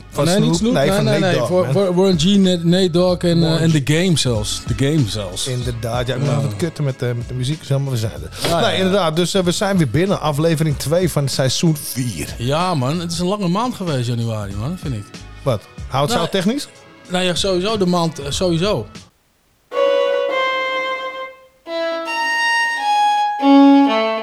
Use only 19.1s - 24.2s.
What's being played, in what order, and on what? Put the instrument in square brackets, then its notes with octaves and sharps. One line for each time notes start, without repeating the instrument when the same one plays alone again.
[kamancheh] B4 C#5
C5
[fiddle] E4
A#5
G#5
C#4
A3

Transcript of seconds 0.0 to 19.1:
Van nee, Snoop? niet Snoop. Nee, Nee, van nee, Warren G, Nate Dogg en, eh, en G. The Game zelfs. The Game zelfs. Inderdaad, ja, ik moet wat kutten met, de met de muziek, zeg maar we zijn er. Nee, ja. inderdaad, dus eh, we zijn weer binnen, aflevering 2 van seizoen 4. Ja, man. Het is een lange maand geweest, januari, man. Vind ik. Wat? Howard Nou, Zout technisch? Nou ja, sowieso de maand. eh, Sowieso.